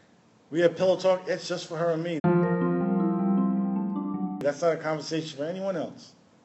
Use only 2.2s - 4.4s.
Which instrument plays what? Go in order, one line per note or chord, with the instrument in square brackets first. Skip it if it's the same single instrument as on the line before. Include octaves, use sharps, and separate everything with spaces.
[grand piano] F3 [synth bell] F4
[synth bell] A#4
C4
G3
E4
G3
C4
G3
A3
D4
F#3